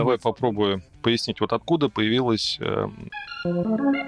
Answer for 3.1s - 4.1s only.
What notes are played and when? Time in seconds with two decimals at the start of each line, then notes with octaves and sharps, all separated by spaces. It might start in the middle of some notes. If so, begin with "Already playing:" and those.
3.12 G#5
3.27 F6
3.45 F3
3.65 A3
3.78 C#4
3.94 F5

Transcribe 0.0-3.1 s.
Давай попробую пояснить, вот откуда появилась э,